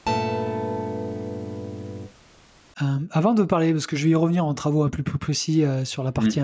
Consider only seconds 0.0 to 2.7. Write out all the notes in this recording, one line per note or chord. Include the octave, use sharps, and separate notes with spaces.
G2 A#2 A3 B3 A5